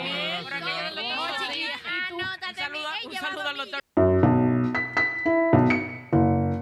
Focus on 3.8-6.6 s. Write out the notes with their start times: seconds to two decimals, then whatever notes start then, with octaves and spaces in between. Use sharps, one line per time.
3.97 F#2
4.23 B1
4.75 B6
4.97 B6
5.26 E4
5.53 B1
5.70 C#7
6.13 F#1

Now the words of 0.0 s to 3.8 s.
bien. Anótate un saludo- bien, un lleva saludo al doctor